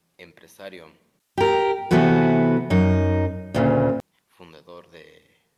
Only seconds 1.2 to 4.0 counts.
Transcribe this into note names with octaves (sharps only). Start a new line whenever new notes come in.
G4 A#4
C3 E3 A3 B3 F#4 B4
F#2 D#4
D2 A#2 C#3